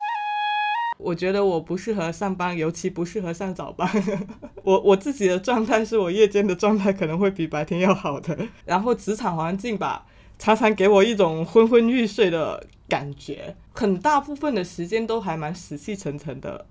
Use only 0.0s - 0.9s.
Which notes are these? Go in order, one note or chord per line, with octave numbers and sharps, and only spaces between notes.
G#5
A#5
G#5
A#5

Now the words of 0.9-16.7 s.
我觉得我不适合上班，尤其不适合上早班。我我自己的状态是我夜间的状态可能会比白天要好的。然后职场环境吧，常常给我一种昏昏欲睡的感觉，很大部分的时间都还蛮死气沉沉的。